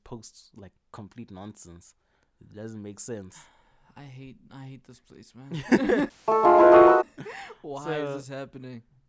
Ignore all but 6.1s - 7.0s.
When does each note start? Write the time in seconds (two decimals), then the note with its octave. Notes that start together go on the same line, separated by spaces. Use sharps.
6.28 A3 A4
6.43 G#3 D4 F4
6.58 E4 F4 B4
6.72 F#4 A4 D#5
6.87 A#4 B4 E6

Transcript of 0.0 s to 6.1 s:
posts like complete nonsense. It doesn't make sense. I hate I hate this place, man.